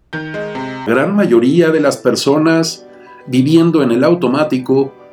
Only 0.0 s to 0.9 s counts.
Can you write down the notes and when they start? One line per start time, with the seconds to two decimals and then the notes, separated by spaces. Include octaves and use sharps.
0.13 D#3 G6
0.34 G#3
0.55 C3